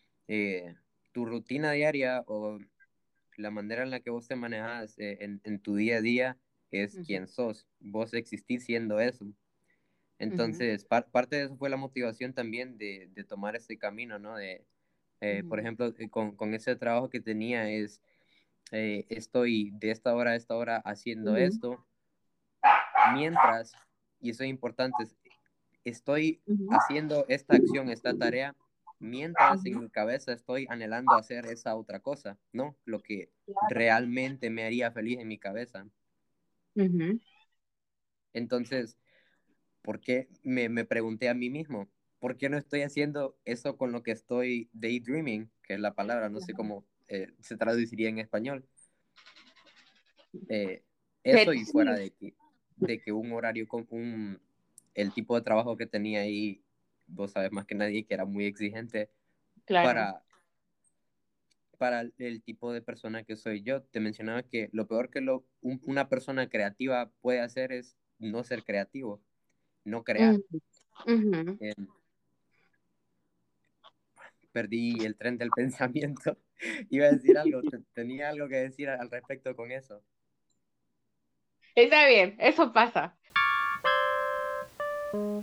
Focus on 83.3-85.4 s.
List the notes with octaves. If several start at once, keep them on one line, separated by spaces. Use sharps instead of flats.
C#6 D6 F6 G#6 A6 C#7
C5 D5 C6 E6 G6 G#6
D5
G#3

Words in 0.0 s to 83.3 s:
eh, tu rutina diaria o la manera en la que vos te manejas eh, en, tu día a día es quien sos. Vos existís siendo eso. Entonces, parte de eso fue la motivación también de, de tomar este camino, ¿no? De, eh, por ejemplo, eh, con, con, ese trabajo que tenía es, eh, estoy de esta hora a esta hora haciendo esto, mientras, y eso es importante, estoy haciendo esta acción, esta tarea, mientras en mi cabeza estoy anhelando hacer esa otra cosa, ¿no? Lo que realmente me haría feliz en mi cabeza. Entonces, ¿por qué me, me pregunté a mí mismo? ¿Por qué no estoy haciendo eso con lo que estoy daydreaming, que es la palabra, no sé cómo eh, se traduciría en español? Eh, eso y fuera de que, de que un horario con un, el tipo de trabajo que tenía ahí, vos sabes más que nadie que era muy exigente para, para el tipo de persona que soy yo. Te mencionaba que lo peor que lo, una persona creativa puede hacer es no ser creativo, no crear perdí el tren del pensamiento. Iba a decir algo, tenía algo que decir al respecto con eso. Está bien, eso pasa.